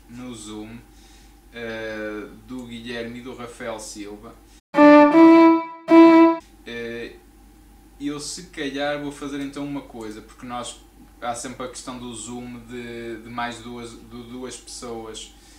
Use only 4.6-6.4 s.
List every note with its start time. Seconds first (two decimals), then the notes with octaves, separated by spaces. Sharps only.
4.76 D4
5.14 E4
5.90 E4